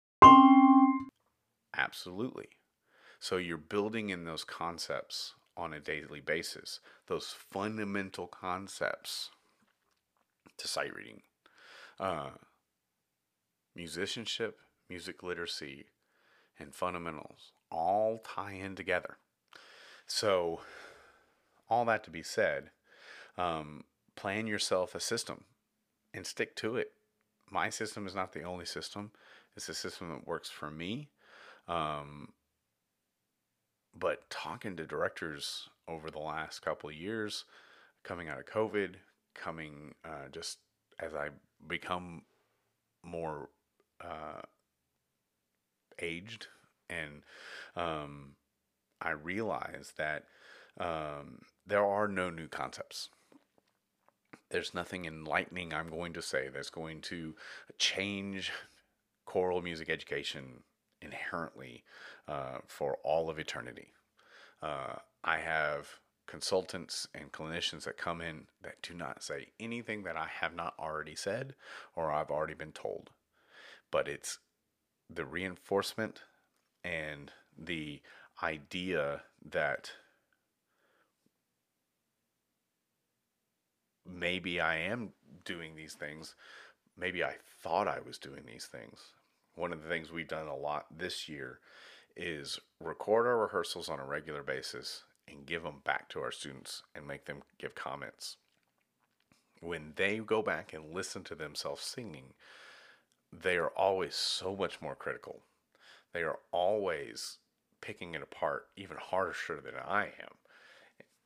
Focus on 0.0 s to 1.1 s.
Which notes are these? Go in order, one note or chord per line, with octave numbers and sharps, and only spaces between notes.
C4 C#4 G5 C6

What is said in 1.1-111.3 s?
Absolutely. So you're building in those concepts on a daily basis, those fundamental concepts to sight reading. Uh, musicianship, music literacy, and fundamentals all tie in together. So, all that to be said, um, plan yourself a system and stick to it. My system is not the only system, it's a system that works for me. Um, but talking to directors over the last couple of years, coming out of COVID, coming uh, just as I become more uh, aged, and um, I realize that um, there are no new concepts. There's nothing enlightening I'm going to say that's going to change choral music education inherently uh, for all of eternity. Uh, I have consultants and clinicians that come in that do not say anything that I have not already said or I've already been told. But it's the reinforcement and the idea that maybe I am doing these things. Maybe I thought I was doing these things. One of the things we've done a lot this year is record our rehearsals on a regular basis and give them back to our students and make them give comments. When they go back and listen to themselves singing, they are always so much more critical. They are always picking it apart even harsher than I am.